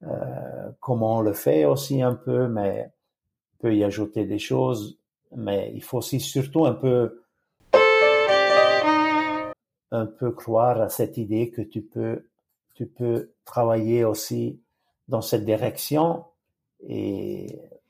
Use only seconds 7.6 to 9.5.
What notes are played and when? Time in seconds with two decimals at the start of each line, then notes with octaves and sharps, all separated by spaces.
7.73 A4 C5
8.01 D5
8.28 G4 D5
8.50 D5
8.57 D#5
8.84 D#4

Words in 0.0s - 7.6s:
comment on le fait aussi un peu, mais peut y ajouter des choses. Mais il faut aussi surtout un peu